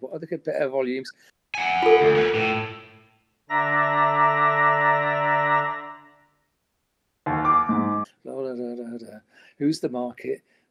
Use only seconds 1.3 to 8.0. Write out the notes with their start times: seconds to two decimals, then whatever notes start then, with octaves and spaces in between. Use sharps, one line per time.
1.55 F#5 G#5
1.82 F4 A4
2.01 D2
2.16 A#4 B4
2.35 A2
3.50 D3 D4 D5 E5 A#5 A#6
7.26 D#2
7.45 D6
7.69 G#2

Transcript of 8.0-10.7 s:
Da, da, da. Who's the market?